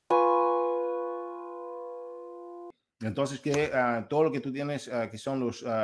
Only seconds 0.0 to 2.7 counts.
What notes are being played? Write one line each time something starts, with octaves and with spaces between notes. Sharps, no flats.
F4 B4 G#5 C#6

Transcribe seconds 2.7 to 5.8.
Entonces que todo lo que tú tienes, que son los,